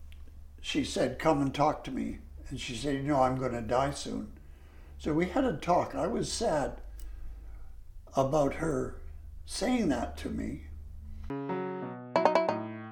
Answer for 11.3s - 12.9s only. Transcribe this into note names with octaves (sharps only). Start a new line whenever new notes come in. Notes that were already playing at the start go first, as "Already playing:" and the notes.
Already playing: C#3
F#3
B2
F#3 E4
D#4
E4
A2 D#4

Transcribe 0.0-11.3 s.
she said, Come and talk to me. And she said, You know, I'm going to die soon. So we had a talk. I was sad about her saying that to me.